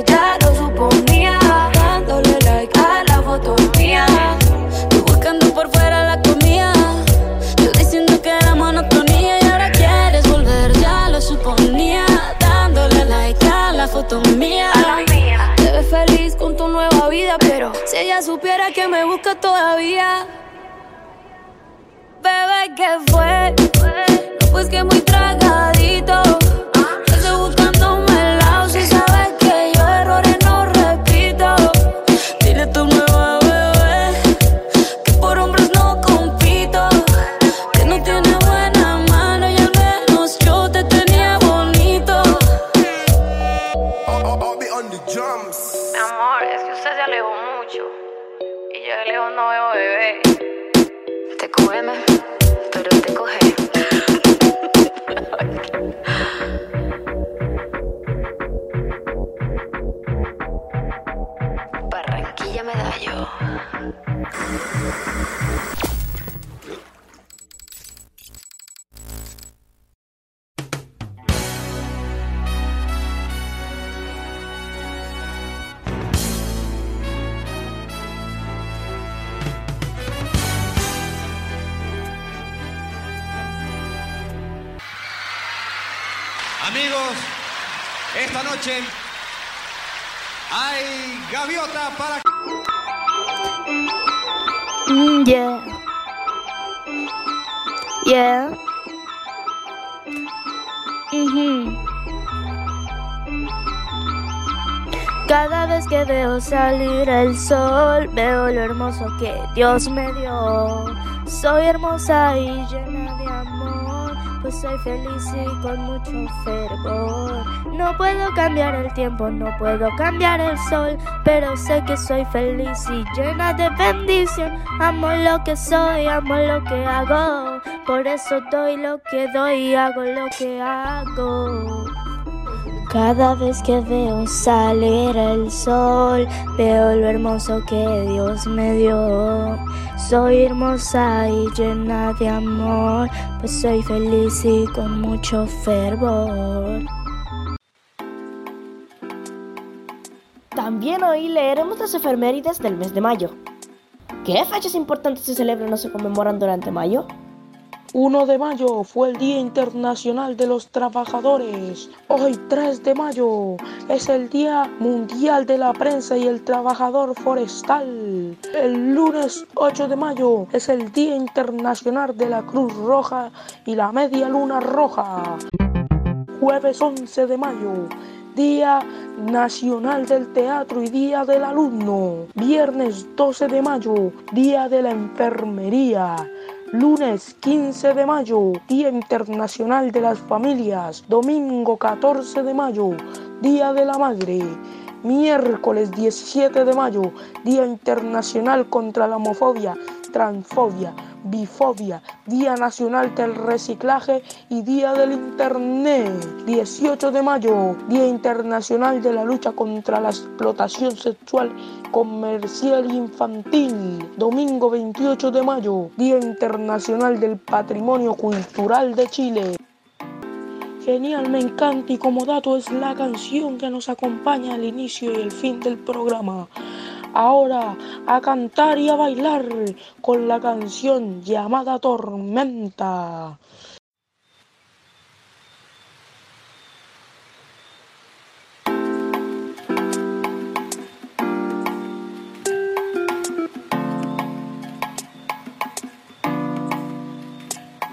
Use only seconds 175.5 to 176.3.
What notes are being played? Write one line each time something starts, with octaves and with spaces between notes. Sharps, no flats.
F3
C2 G3
C3 F3
C2 D#3
C3 F3